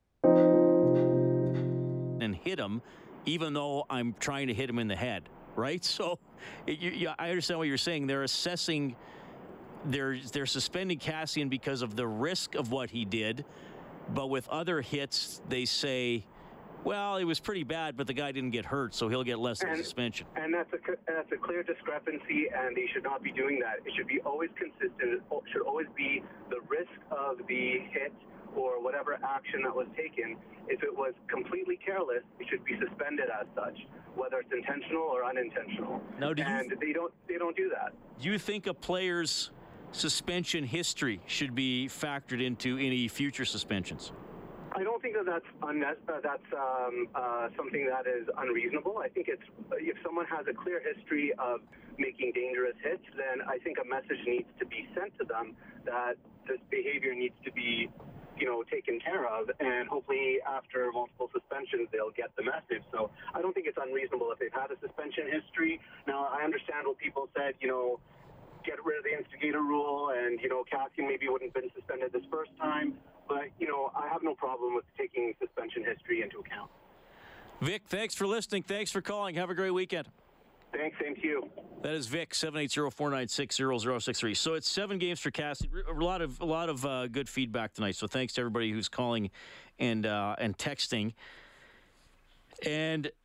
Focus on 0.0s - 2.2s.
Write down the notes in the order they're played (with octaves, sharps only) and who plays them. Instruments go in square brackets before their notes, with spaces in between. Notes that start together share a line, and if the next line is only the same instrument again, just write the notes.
[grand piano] F3 C4 D#4
F3
C3
C3
F3